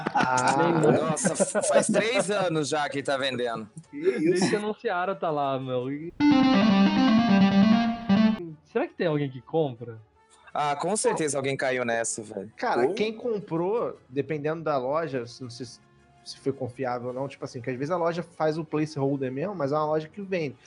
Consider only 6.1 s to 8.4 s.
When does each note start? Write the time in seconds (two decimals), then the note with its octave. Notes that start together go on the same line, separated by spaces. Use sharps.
6.21 D4
6.32 C4
6.43 C4
6.54 G3
6.62 A3
6.70 G3
6.86 D#4
6.97 C4
7.07 A3
7.19 A#3
7.29 G3
7.41 G3
7.51 G3
7.63 A3
7.73 A#3
8.09 G3
8.17 A3